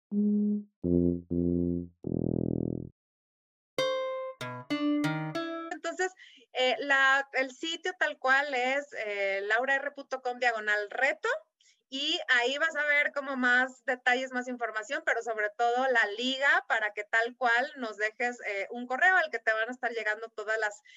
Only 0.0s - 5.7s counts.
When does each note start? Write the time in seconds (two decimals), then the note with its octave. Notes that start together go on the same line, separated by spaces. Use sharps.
0.13 G#3
0.84 F2
1.31 F2
2.05 E1
3.78 C5
4.41 B2
4.70 D4
5.04 D#3
5.35 E4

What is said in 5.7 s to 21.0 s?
Entonces, eh, la, el sitio tal cual es laura.r.com diagonal reto y ahí vas a ver como más detalles, más información, pero sobre todo la liga para que tal cual nos dejes eh, un correo al que te van a estar llegando todas las